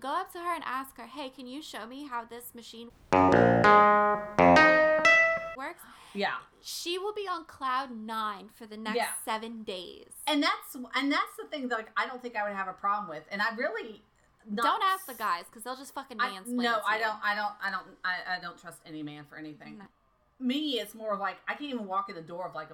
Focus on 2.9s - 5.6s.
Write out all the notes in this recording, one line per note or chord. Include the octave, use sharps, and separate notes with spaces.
F#2
A#1
G#3
F2
D#4
E5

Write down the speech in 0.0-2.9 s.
Go up to her and ask her, hey, can you show me how this machine